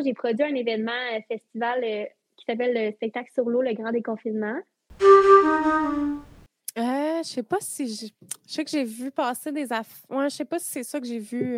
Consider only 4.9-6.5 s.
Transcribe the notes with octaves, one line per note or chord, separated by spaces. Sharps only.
G4
G4
D#4
D#4
D4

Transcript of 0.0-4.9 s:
j'ai produit un événement un festival qui s'appelle le spectacle sur l'eau, le grand déconfinement.